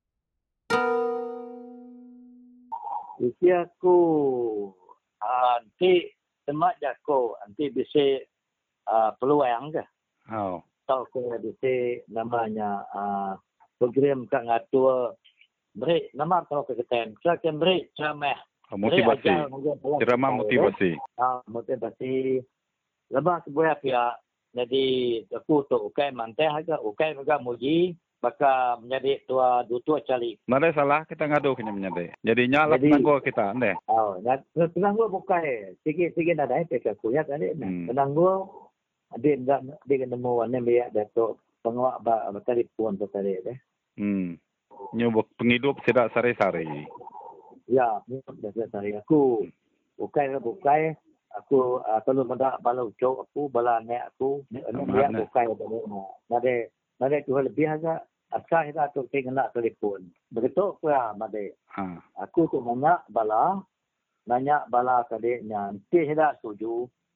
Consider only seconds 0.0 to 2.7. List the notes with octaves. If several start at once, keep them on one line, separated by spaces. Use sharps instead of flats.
B3 A#4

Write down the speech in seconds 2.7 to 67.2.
Isi aku uh, nanti temat jako nanti bisa uh, peluang ke Oh. atau ke bisa namanya uh, program kat ngatur break nama kalau ke keten saya kan break ceramah Motivasi. Ceramah motivasi. ah motivasi lepas sebuah pihak jadi aku tu ukai mantai harga ukai juga muji maka menjadi tua dua tua cali Nada salah kita ngadu kena menyadai. Jadi nyala penanggur kita, ande. Oh, dan tenang gua bukai. Sikit-sikit ada itu ke aku ya tadi. Hmm. Tenang gua ada enggak dia kena ane biar datuk pengawak ba ba- telefon tu tadi deh. Hmm. Nyoba penghidup sedak sari-sari. Ya, ni dah selesai aku. Bukai ke bukai. Aku uh, tolong mendak balau cok aku, bala nek aku. Ni ane Amat, biar nah. bukai. Nade nade tu lebih agak asal kita tu kena telefon. Begitu pula made. Ha. Aku tu nanya bala, nanya bala tadi nya nanti saya setuju.